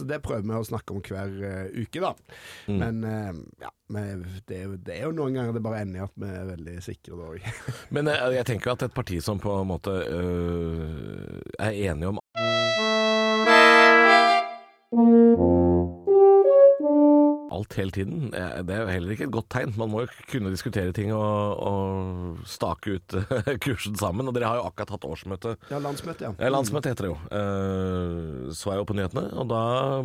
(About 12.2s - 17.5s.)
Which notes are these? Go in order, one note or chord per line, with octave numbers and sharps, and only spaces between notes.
A#2 E5
A3
A#3 E4 D#5 A5 C6
G4 F5
A#3
F2
G4
C#5
D4